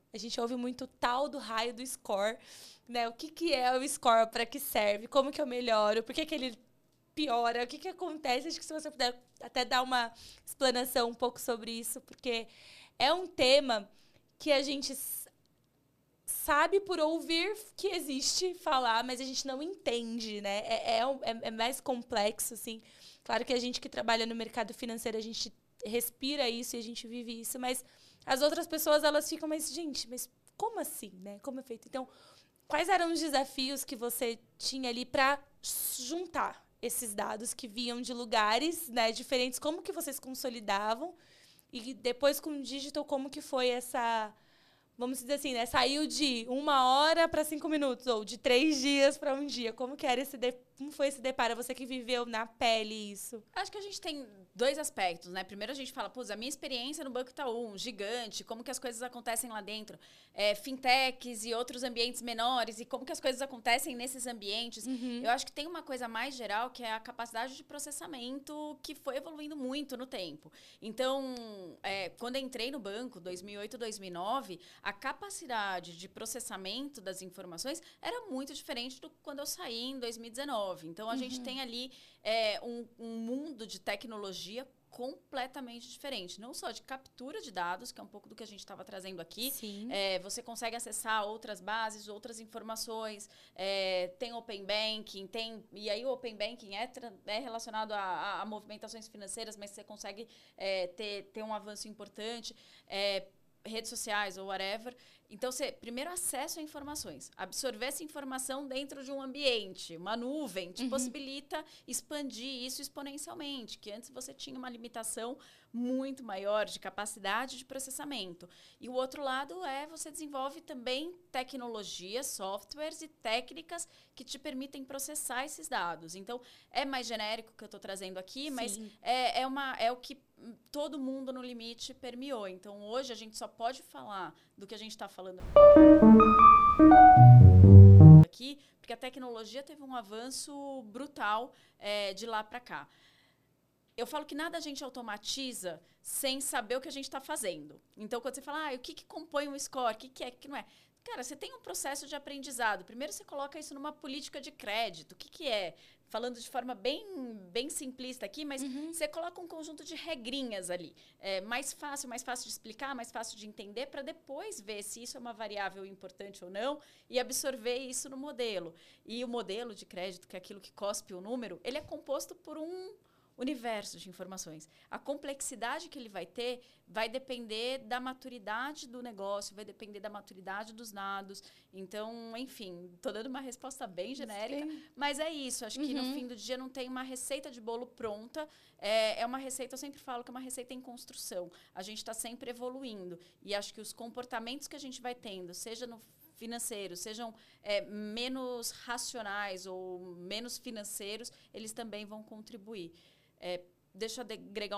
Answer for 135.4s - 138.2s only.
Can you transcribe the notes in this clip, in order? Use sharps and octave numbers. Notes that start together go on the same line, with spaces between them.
D5
D#4
A3
D#6
D6
D#4
F#5
B2
F#2
G2
D#3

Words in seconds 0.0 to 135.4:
a gente ouve muito tal do raio do score, né? O que, que é o score, para que serve, como que eu melhoro, por que, que ele piora, o que, que acontece? Acho que se você puder até dar uma explanação um pouco sobre isso, porque é um tema que a gente sabe por ouvir que existe falar, mas a gente não entende, né? É, é, é, é mais complexo, assim. Claro que a gente que trabalha no mercado financeiro, a gente respira isso e a gente vive isso, mas as outras pessoas elas ficam, mas gente, mas como assim, né? Como é feito? Então, quais eram os desafios que você tinha ali para juntar esses dados que vinham de lugares, né, diferentes? Como que vocês consolidavam? E depois com o digital, como que foi essa vamos dizer assim, né? Saiu de uma hora para cinco minutos, ou de três dias para um dia. Como que era esse. Como foi esse deparo? Você que viveu na pele isso? Acho que a gente tem dois aspectos, né? Primeiro a gente fala, pô, a minha experiência no Banco Itaú, um gigante, como que as coisas acontecem lá dentro, é, fintechs e outros ambientes menores, e como que as coisas acontecem nesses ambientes. Uhum. Eu acho que tem uma coisa mais geral, que é a capacidade de processamento que foi evoluindo muito no tempo. Então, é, quando eu entrei no banco, 2008, 2009, a capacidade de processamento das informações era muito diferente do quando eu saí em 2019. Então, a uhum. gente tem ali é, um, um mundo de tecnologia completamente diferente. Não só de captura de dados, que é um pouco do que a gente estava trazendo aqui. É, você consegue acessar outras bases, outras informações. É, tem Open Banking, tem. E aí o Open Banking é, é relacionado a, a, a movimentações financeiras, mas você consegue é, ter, ter um avanço importante. Redes sociais ou whatever. Então, você primeiro acesso a informações. Absorver essa informação dentro de um ambiente, uma nuvem, te uhum. possibilita expandir isso exponencialmente, que antes você tinha uma limitação muito maior de capacidade de processamento. E o outro lado é você desenvolve também tecnologias, softwares e técnicas que te permitem processar esses dados. Então, é mais genérico que eu estou trazendo aqui, Sim. mas é, é, uma, é o que todo mundo no limite permeou. Então, hoje a gente só pode falar do que a gente está falando